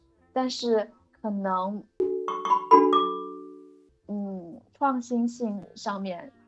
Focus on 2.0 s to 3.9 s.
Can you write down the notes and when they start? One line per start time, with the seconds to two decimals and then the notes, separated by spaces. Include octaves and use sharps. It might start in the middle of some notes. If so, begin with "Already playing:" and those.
Already playing: D4 F#4 A4
2.28 C#6
2.45 C#6
2.50 B5
2.71 D4 F#4 A4 B5
2.93 D6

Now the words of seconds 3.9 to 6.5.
嗯创新性上面，